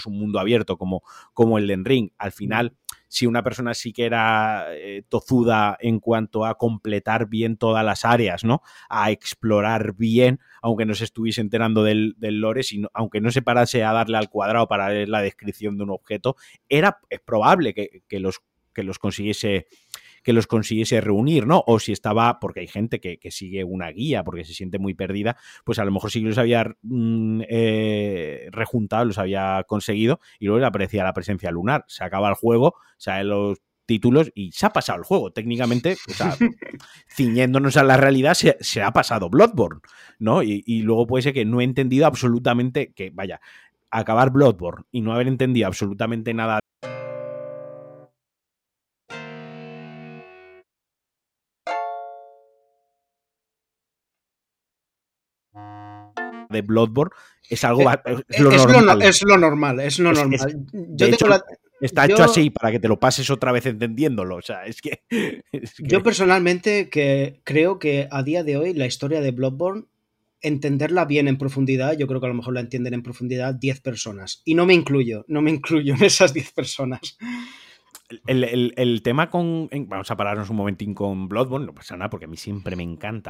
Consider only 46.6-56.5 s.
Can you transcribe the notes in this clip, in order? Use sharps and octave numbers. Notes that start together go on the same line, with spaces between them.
B2 D3 C5 D#5
D#3 A#3 F#4 A#4 C5 E5 A5
A4 C#5 F5
G#2
B3 F4 A4 F5
A#3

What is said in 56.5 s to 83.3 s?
de Bloodborne es algo es, es, lo, es normal. Lo, es lo normal, es lo normal. Hecho, la, está yo, hecho así para que te lo pases otra vez entendiéndolo. O sea, es que, que, Yo personalmente que creo que a día de hoy la historia de Bloodborne entenderla bien en profundidad, yo creo que a lo mejor la entienden en profundidad 10 personas. Y no me incluyo, no me incluyo en esas 10 personas. El, el, el, tema con. Vamos a pararnos un momentín con Bloodborne, no pasa nada, porque a mí siempre me encanta